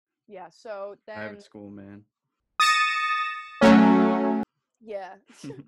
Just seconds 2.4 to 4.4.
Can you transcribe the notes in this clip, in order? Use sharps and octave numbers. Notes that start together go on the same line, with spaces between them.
D#6 A6 A#6 C#7 E7
F#3 A3 C#4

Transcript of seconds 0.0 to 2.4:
Yeah. So then. Private school, man.